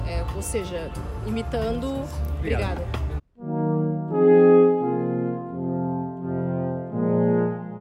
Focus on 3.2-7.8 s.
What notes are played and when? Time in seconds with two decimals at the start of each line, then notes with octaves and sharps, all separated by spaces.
3.39 D#3 F#3 A#3
4.10 F3 C4 D#4 G#4
4.80 C3 F3 A#3 F4
5.50 F2 C3 F3
6.21 F2 C3 F3
6.91 A#2 F3 G#3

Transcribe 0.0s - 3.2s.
é, ou seja, imitando. Obrigada.